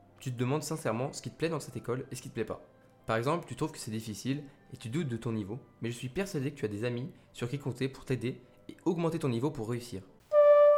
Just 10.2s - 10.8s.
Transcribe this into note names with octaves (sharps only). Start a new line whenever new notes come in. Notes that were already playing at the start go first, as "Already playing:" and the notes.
D5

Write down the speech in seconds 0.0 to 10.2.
Tu te demandes sincèrement ce qui te plaît dans cette école et ce qui te plaît pas. Par exemple, tu trouves que c'est difficile et tu doutes de ton niveau, mais je suis persuadé que tu as des amis sur qui compter pour t'aider et augmenter ton niveau pour réussir.